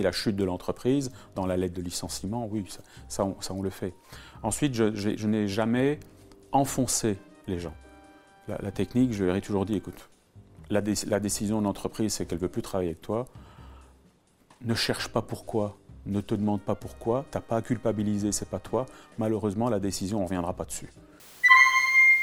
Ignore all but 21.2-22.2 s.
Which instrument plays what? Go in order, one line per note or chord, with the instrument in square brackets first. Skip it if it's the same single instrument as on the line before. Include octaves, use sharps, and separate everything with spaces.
[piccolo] B6
C6
C7